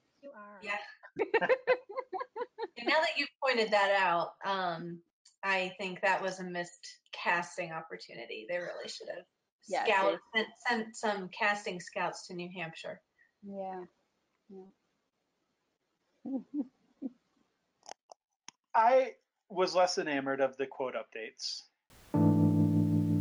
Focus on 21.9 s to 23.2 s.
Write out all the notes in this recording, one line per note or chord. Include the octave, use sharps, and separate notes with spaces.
G#2 E3 A3 D4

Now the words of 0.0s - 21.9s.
You are. Yeah. And now that you've pointed that out, um, I think that was a missed casting opportunity. They really should have Yeah, scout, sent, sent some casting scouts to New Hampshire. Yeah. yeah. I was less enamored of the quote updates,